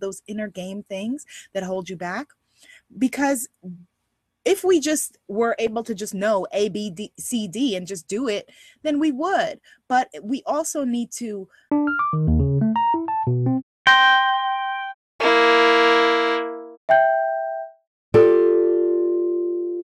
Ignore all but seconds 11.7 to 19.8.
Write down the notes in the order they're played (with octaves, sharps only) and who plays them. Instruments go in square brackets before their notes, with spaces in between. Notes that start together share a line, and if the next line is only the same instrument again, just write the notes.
[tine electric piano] D4
F6
D6
D#3
D#2
C#3
A3
A#5
E4
A5
B2
C4
[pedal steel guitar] G5 [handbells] C6 G6 A#6
[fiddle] A#3 E4
[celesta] E5 G5 G6
[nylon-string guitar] F4 G4 A4 D5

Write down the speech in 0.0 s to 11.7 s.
those inner game things that hold you back. Because if we just were able to just know a b d c d and just do it then we would. But we also need to